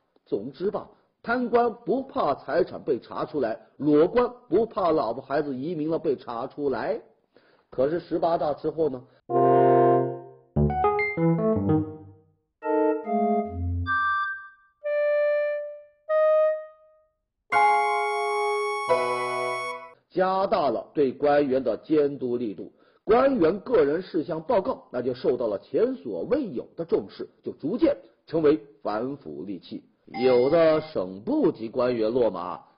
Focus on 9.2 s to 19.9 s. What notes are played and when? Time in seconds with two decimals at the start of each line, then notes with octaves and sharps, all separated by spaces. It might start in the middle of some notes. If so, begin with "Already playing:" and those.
9.31 C3 F4 A#4
10.56 D2
10.70 F#5
10.84 G#4
10.99 C7
11.17 E3
11.38 A3
11.56 G2
11.69 D#3
12.64 D#4 A4 A#4 D#5 A5
13.06 G#3 A3 G#4 F5
13.47 F2
13.87 D6 G6
14.84 D5
16.10 D#5
17.52 G#4 F5 G#5 C6 C#6 F6 C7
18.89 B2 B4 E5 B5